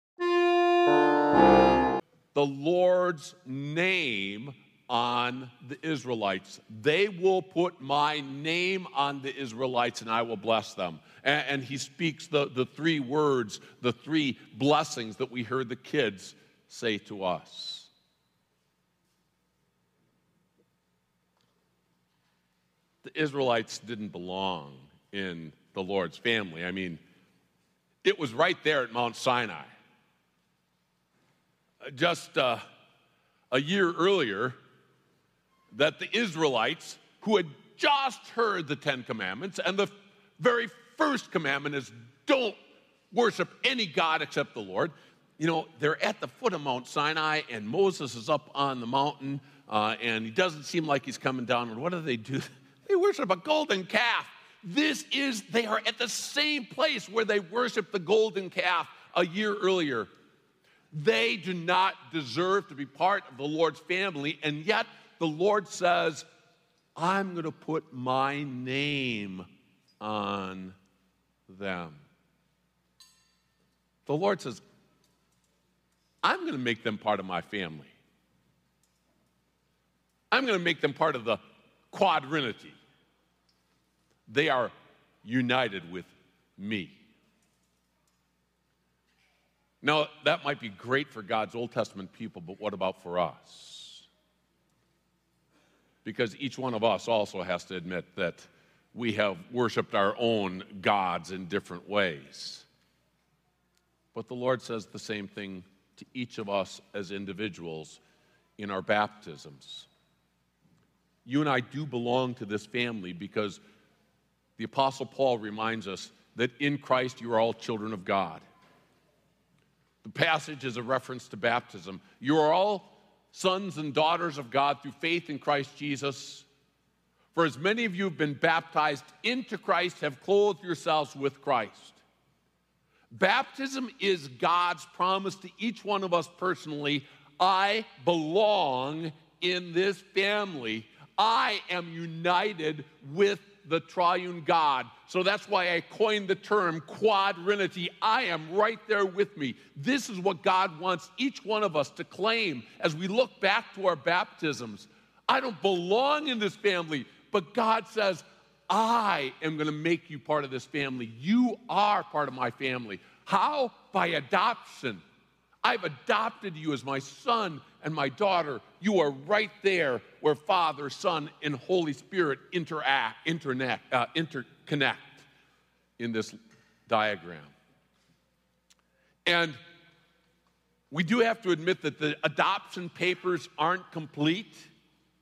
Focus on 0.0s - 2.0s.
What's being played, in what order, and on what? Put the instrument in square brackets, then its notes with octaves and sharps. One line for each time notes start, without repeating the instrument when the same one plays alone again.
[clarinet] F4 [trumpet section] F5
[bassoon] D3 [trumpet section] D#4 A#4
[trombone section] C2 [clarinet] F4 [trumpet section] G#5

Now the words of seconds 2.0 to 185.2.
the Lord's name on the Israelites. They will put my name on the Israelites and I will bless them. And, and, he speaks the, the three words, the three blessings that we heard the kids say to us. The Israelites didn't belong in the Lord's family. I mean, it was right there at Mount Sinai. Just uh, a year earlier, that the Israelites, who had just heard the Ten Commandments, and the very first commandment is don't worship any God except the Lord. You know, they're at the foot of Mount Sinai, and Moses is up on the mountain, uh, and he doesn't seem like he's coming down. And what do they do? They worship a golden calf. This is, they are at the same place where they worshiped the golden calf a year earlier. They do not deserve to be part of the Lord's family, and yet the Lord says, I'm going to put my name on them. The Lord says, I'm going to make them part of my family. I'm going to make them part of the quadrinity. They are united with me. Now, that might be great for God's Old Testament people, but what about for us? because each one of us also has to admit that we have worshiped our own gods in different ways. But the Lord says the same thing to each of us as individuals in our baptisms. You and I do belong to this family because the Apostle Paul reminds us that in Christ you are all children of God. The passage is a reference to baptism. You are all sons and daughters of God through faith in Christ Jesus. For as many of you have been baptized into Christ, have clothed yourselves with Christ. Baptism is God's promise to each one of us personally I belong in this family. I am united with the triune God. So that's why I coined the term quadrinity. I am right there with me. This is what God wants each one of us to claim as we look back to our baptisms. I don't belong in this family, but God says, I am going to make you part of this family. You are part of my family. How? By adoption. I've adopted you as my son and my daughter. You are right there where Father, Son, and Holy Spirit interact, internet, uh, interconnect in this diagram. And we do have to admit that the adoption papers aren't complete.